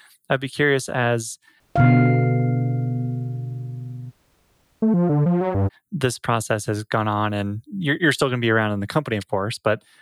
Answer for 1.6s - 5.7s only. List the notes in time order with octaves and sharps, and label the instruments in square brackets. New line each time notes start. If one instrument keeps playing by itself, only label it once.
[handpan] B2 D3 F5
[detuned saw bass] A3
F3
D3
F3
F#3
G2